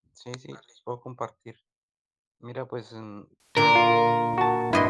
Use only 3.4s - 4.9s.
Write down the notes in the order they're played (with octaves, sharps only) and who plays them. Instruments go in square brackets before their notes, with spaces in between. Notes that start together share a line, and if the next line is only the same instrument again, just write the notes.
[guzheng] A#2 D3 [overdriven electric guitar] A#4
[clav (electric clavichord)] F4
F#4 A5
[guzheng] G2 D#5 C6 [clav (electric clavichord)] E4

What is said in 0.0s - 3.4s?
sí, sí, les puedo compartir. Mira, pues mm,